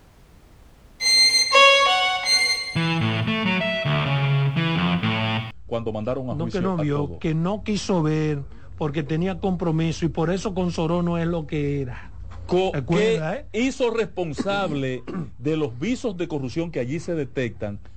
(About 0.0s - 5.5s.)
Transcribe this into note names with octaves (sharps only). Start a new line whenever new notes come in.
C7
C#5
F#5
C7
E3
A2
A3
F#3
E5
D2
C#3
E3
F2
A2